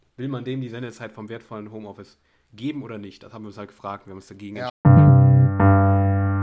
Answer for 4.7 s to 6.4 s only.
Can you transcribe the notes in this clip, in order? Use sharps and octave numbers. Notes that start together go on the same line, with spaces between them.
G2 C3
D3
C3
G2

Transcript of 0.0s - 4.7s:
will man dem die Sendezeit vom wertvollen Homeoffice geben oder nicht? Das haben wir uns halt gefragt. Wir haben uns dagegen ja.